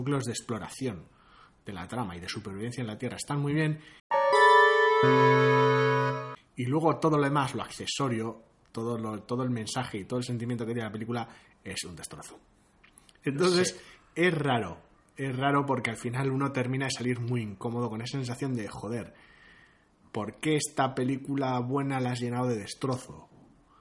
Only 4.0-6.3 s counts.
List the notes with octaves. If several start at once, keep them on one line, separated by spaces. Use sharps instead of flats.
C#5 D5 A5 A#5 C#6
G#4 A4 B5 A6
C3 B4 C#5 D#5